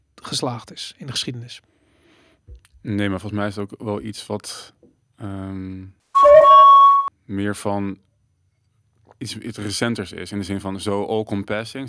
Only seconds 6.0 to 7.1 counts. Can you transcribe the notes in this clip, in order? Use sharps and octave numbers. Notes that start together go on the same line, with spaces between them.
C#6
D5
D#5
C#6